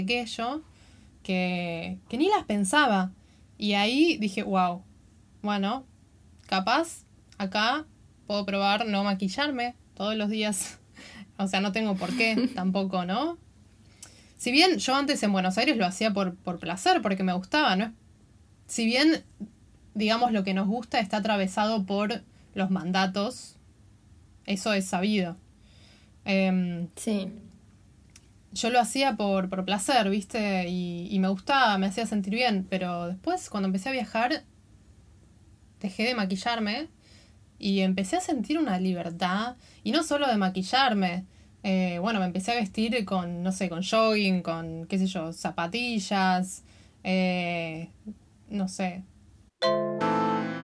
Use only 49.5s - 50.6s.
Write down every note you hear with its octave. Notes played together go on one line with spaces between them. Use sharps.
D3 G#3 F4 C5 E5 C6
A#2 E3 A3 C4 D#4 A4